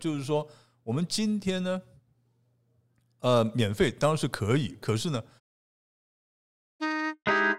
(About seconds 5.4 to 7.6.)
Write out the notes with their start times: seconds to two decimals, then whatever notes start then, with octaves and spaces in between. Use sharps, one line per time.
6.80 D#4
7.27 G#3 D#4 E4 G4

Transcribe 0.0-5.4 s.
就是说，我们今天呢，呃，免费当然是可以，可是呢，